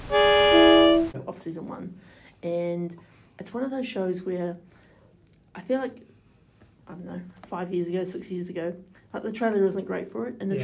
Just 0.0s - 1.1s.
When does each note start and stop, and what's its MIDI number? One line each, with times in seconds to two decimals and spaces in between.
0.12 0.93 68
0.12 0.93 74
0.53 1.04 64